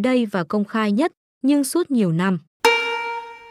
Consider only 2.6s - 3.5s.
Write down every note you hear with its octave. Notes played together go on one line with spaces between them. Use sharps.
A#4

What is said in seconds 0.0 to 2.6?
đây và công khai nhất, nhưng suốt nhiều năm,